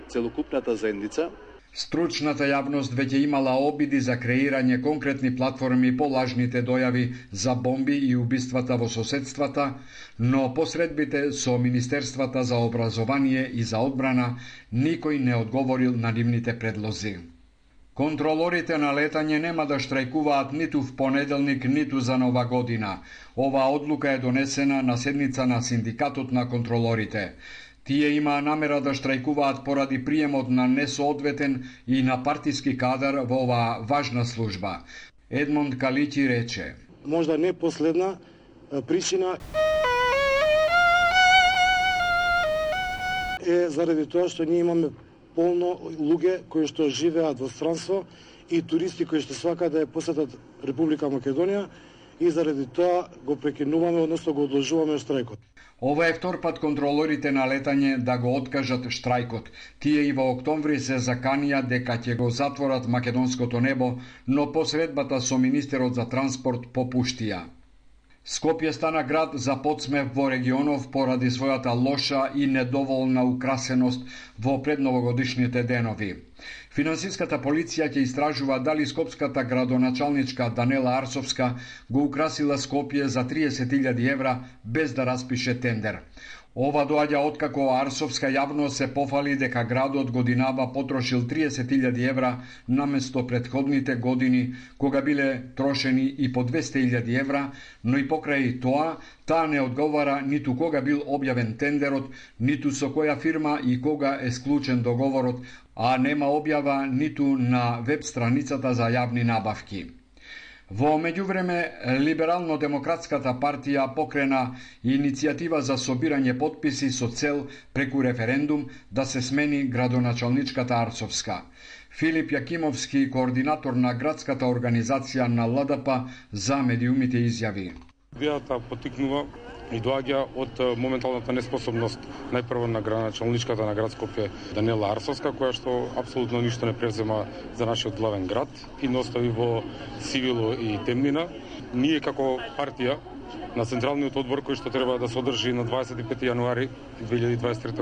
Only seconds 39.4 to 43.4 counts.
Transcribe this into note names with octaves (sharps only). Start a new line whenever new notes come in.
D#5
B4
C#5
D#5
F5
F#5
F#5
F5
D#5
F#5
F#5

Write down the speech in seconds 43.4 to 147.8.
е заради тоа што ние имаме полно луѓе кои што живеат во странство и туристи кои што свака да ја посетат Република Македонија и заради тоа го прекинуваме, односно го одложуваме штрајкот. Ова е втор пат контролорите на летање да го откажат штрајкот. Тие и во октомври се заканија дека ќе го затворат македонското небо, но посредбата со министерот за транспорт попуштија. Скопје стана град за подсмев во регионов поради својата лоша и недоволна украсеност во предновогодишните денови. Финансиската полиција ќе истражува дали скопската градоначалничка Данела Арсовска го украсила Скопје за 30.000 евра без да распише тендер. Ова доаѓа откако Арсовска јавност се пофали дека градот годинава потрошил 30.000 евра наместо предходните години кога биле трошени и по 200.000 евра, но и покрај тоа, таа не одговара ниту кога бил објавен тендерот, ниту со која фирма и кога е склучен договорот, а нема објава ниту на веб страницата за јавни набавки. Во меѓувреме, Либерално-демократската партија покрена иницијатива за собирање подписи со цел преку референдум да се смени градоначалничката Арцовска. Филип Јакимовски, координатор на градската организација на ЛДП за медиумите изјави. Идејата потикнува и доаѓа од моменталната неспособност најпрво на граначалничката на град Скопје Данела Арсовска, која што апсолутно ништо не презема за нашиот главен град и не остави во сивило и темнина. Ние како партија на Централниот одбор кој што треба да се одржи на 25 јануари 2023